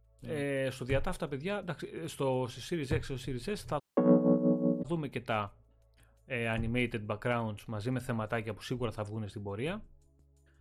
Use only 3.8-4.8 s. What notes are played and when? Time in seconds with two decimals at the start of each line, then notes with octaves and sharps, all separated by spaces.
3.97 E3 F#3 B3 D#4 A4 C#5